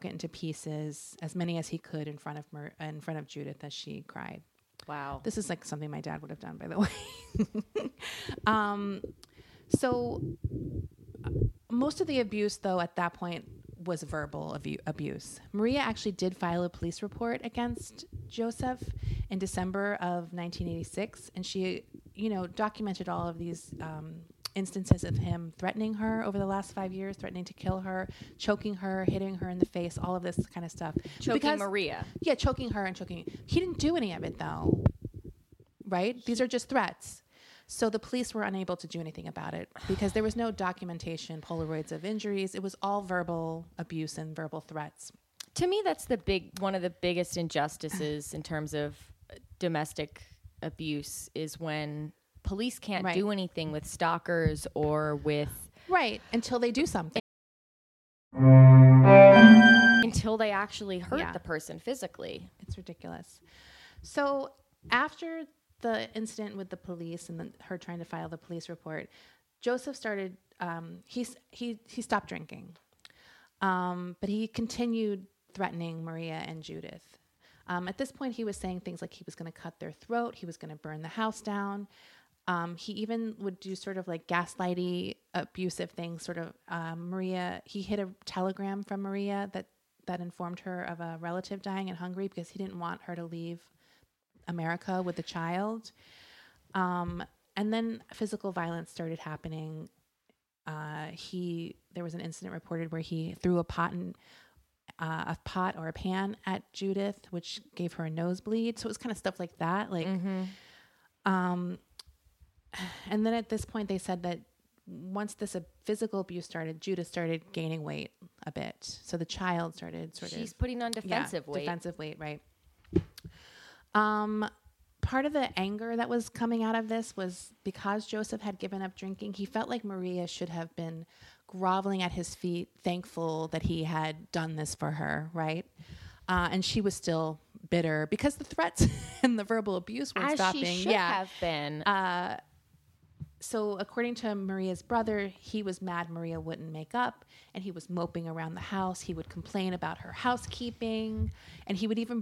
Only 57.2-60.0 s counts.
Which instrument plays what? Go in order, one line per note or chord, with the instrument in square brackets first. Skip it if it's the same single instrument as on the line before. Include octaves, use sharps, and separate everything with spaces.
[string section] C3
G3
[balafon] A3 A#3 [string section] G6